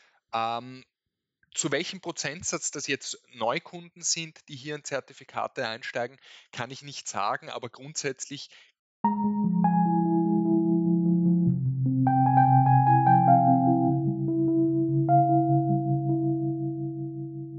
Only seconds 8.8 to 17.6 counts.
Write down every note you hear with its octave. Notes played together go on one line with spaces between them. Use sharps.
G#3 A#5
G#3
F3
F3 G#5
E4
E4
G#3
E4
F3
F3
F3
F3
C3
C3
C4
C3 G5
C3 G#5
G5
C3
C3 G#5
E4 G#5
F3 G5
C4 F5
C4
E4
C#3
G3
E4
E4
C#3
C#3
C#3 F5
E4
C#3
G3
C#3
E4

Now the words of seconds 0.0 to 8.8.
Ähm, zu welchem Prozentsatz das jetzt Neukunden sind, die hier in Zertifikate einsteigen, kann ich nicht sagen, aber grundsätzlich